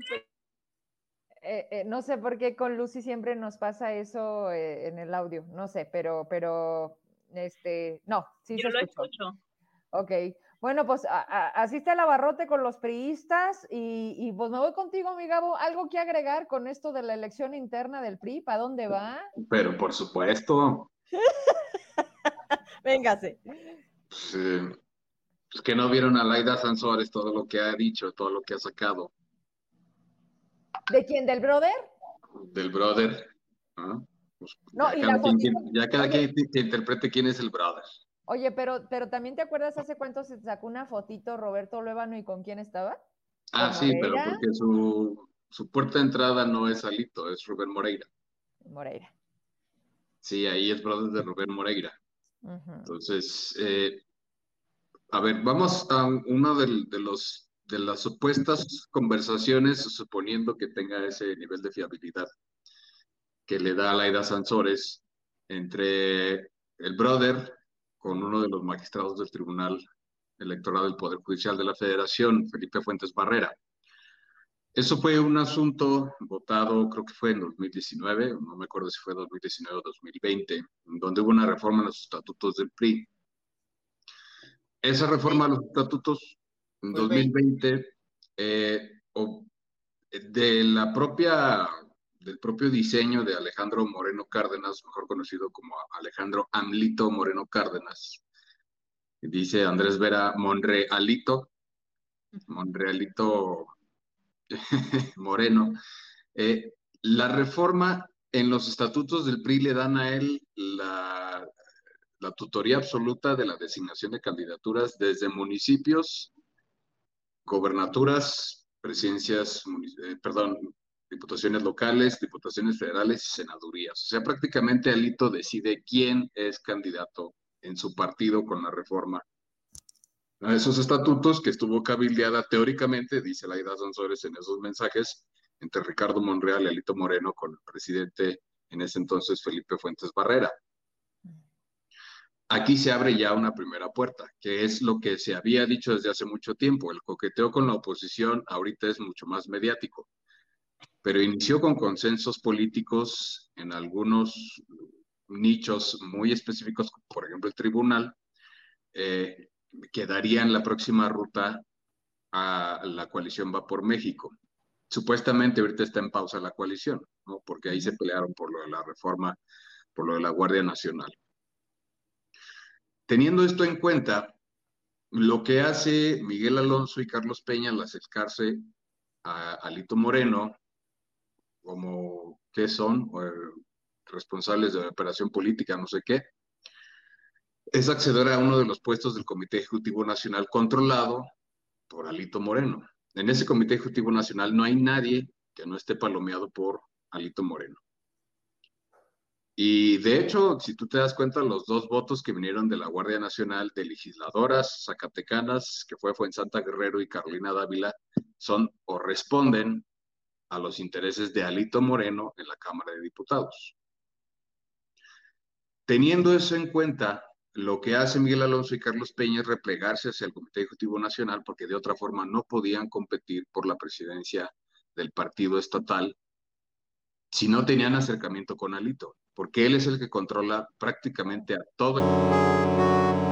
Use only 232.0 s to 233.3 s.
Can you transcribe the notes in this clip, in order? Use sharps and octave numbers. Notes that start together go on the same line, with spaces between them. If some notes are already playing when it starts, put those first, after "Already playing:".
Already playing: F#2 D3 F#3
G#4
F#4